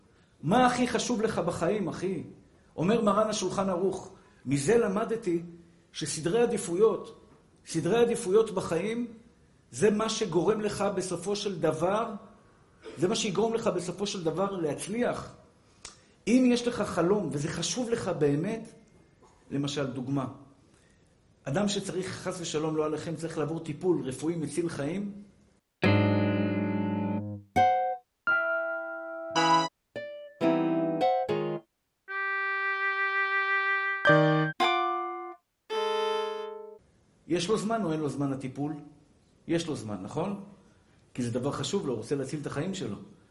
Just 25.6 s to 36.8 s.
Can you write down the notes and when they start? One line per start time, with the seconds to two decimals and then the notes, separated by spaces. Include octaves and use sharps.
25.84 G#2 F#3 G#3 D4
27.56 C5 F#5
28.27 E4 E5 G5 F6
29.36 C#3 E3 G#4 B4 B5
29.96 D5
30.41 E3 G3 B3 C4 D#4 E4
31.01 C5 E5 F#5
31.28 D#3 G#3 F4 G#4 C#5
32.09 G4
34.05 D#3 D5 G6
34.60 F4 F#5 G#5 D6
35.69 G#3 A4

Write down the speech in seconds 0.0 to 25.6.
מה הכי חשוב לך בחיים, אחי? אומר מרן השולחן ערוך, מזה למדתי שסדרי עדיפויות, סדרי עדיפויות בחיים, זה מה שגורם לך בסופו של דבר, זה מה שיגרום לך בסופו של דבר להצליח. אם יש לך חלום, וזה חשוב לך באמת, למשל, דוגמה, אדם שצריך, חס ושלום, לא עליכם, צריך לעבור טיפול רפואי מציל חיים,